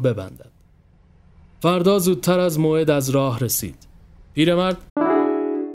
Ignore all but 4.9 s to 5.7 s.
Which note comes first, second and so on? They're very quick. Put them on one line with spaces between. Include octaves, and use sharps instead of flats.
D4 E4 F#4 G#4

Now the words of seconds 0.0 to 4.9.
ببندد. فردا زودتر از موعد از راه رسید. پیرمرد